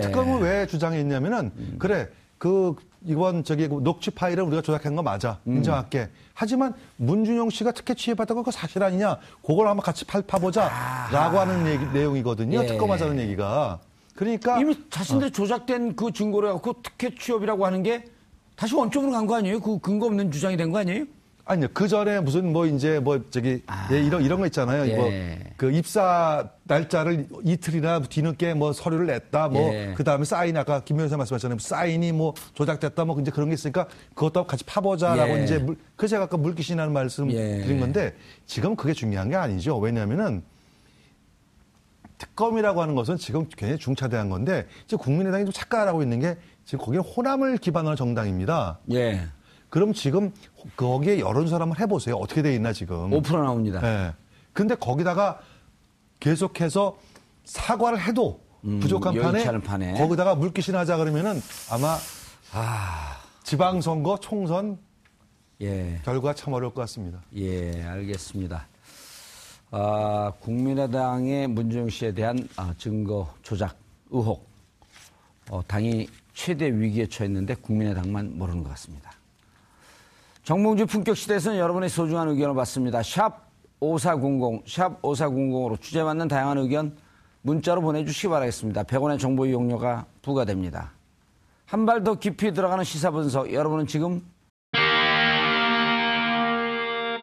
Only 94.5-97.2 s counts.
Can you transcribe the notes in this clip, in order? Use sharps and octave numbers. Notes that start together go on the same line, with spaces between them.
A#3 G4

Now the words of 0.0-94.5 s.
특검을 왜 주장했냐면은 그래 그 이번 저기 그 녹취 파일을 우리가 조작한 거 맞아 음. 인정할게. 하지만 문준용 씨가 특혜 취해봤던 거 그거 사실 아니냐? 그걸 한번 같이 팔 파보자라고 하는 얘기, 내용이거든요. 예. 특검하자는 얘기가. 그러니까 이미 자신들 조작된 그 증거를 갖고 특혜 취업이라고 하는 게 다시 원점으로 간 거 아니에요? 그 근거 없는 주장이 된 거 아니에요? 아니요. 그 전에 무슨 뭐 이제 뭐 저기 예, 이런 이런 거 있잖아요. 예. 뭐그 입사 날짜를 이틀이나 뒤늦게 뭐 서류를 냈다. 뭐 예. 그다음에 사인이 아까 김 변호사 말씀하셨잖아요. 사인이 뭐 조작됐다. 뭐 이제 그런 게 있으니까 그것도 같이 파보자라고 예. 이제 물, 그 제가 아까 물귀신이라는 말씀 예. 드린 건데 지금 그게 중요한 게 아니죠. 왜냐하면은 특검이라고 하는 것은 지금 굉장히 중차대한 건데 이제 국민의당이 좀 착각하고 있는 게 지금 거기는 호남을 기반으로 한 정당입니다. 예. 그럼 지금 거기에 여론조사 한번 해보세요. 어떻게 돼 있나 지금. 5% 나옵니다. 예. 근데 거기다가 계속해서 사과를 해도 음, 부족한 판에, 판에. 거기다가 물귀신 하자 그러면은 아마 아, 지방선거 총선 예. 결과 참 어려울 것 같습니다. 예, 알겠습니다. 아, 국민의당의 문재용 씨에 대한 아, 증거 조작 의혹. 어, 당이 최대 위기에 처했는데 국민의당만 모르는 것 같습니다. 정봉주 품격 시대에서는 여러분의 소중한 의견을 받습니다. 샵 5400, 샵 5400으로 주제 맞는 다양한 의견 문자로 보내주시기 바라겠습니다. 100원의 정보 이용료가 부과됩니다. 한 발 더 깊이 들어가는 시사 분석. 여러분은 지금